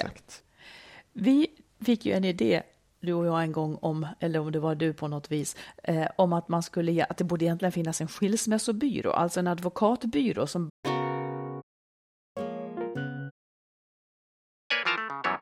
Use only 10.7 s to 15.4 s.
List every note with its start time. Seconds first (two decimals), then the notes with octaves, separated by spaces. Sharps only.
10.85 C#3 B3 F#4 A#4
12.37 F3 G#3 A#3 C#5
12.77 F4 A#4
12.95 C#3 B3 F#6
14.70 A#3 B4 C#5 D5 G#5
14.85 E3 F3 F4 A#4 A5 A#5
14.98 A3
15.10 C#3
15.24 F#2 E3 F#3 G3 B3 C#5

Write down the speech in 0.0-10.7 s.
Exakt. Vi fick ju en idé, du och jag en gång om, eller om det var du på något vis, eh, om att man skulle, att det borde egentligen finnas en skilsmässobyrå, alltså en advokatbyrå som